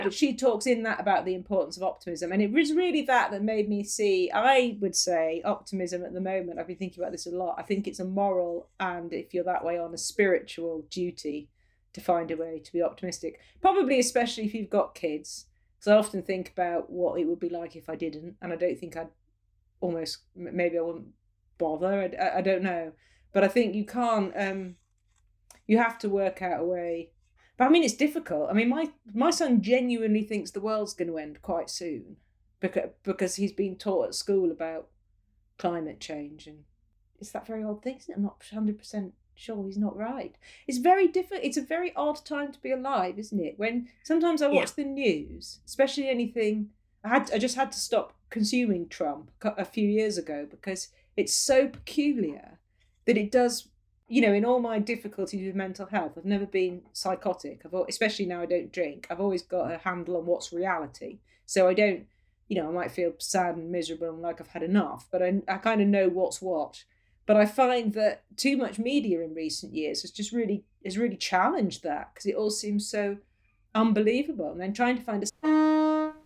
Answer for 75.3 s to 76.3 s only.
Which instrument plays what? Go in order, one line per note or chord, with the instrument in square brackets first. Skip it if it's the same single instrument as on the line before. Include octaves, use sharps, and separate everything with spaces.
[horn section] D#4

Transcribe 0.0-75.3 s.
Yeah. But she talks in that about the importance of optimism, and it was really that that made me see. I would say optimism at the moment. I've been thinking about this a lot. I think it's a moral and, if you're that way, on a spiritual duty to find a way to be optimistic. Probably, especially if you've got kids. Because I often think about what it would be like if I didn't, and I don't think I'd almost maybe I wouldn't bother. I, I don't know, but I think you can't. Um, you have to work out a way. But I mean, it's difficult. I mean, my my son genuinely thinks the world's going to end quite soon because because he's been taught at school about climate change and it's that very odd thing, isn't it? I'm not hundred percent sure he's not right. It's very different. It's a very odd time to be alive, isn't it? When sometimes I watch yeah. the news, especially anything. I had I just had to stop consuming Trump a few years ago because it's so peculiar that it does. You know, in all my difficulties with mental health, I've never been psychotic. I've especially now I don't drink. I've always got a handle on what's reality, so I don't. You know, I might feel sad and miserable and like I've had enough, but I, I kind of know what's what but I find that too much media in recent years has just really has really challenged that because it all seems so unbelievable. And then trying to find a hmm.